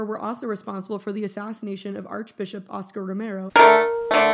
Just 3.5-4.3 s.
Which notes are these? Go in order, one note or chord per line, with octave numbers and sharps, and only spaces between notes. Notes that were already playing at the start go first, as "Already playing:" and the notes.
D3 A3 A#4
D3 A3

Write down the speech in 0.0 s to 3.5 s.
were also responsible for the assassination of Archbishop Oscar Romero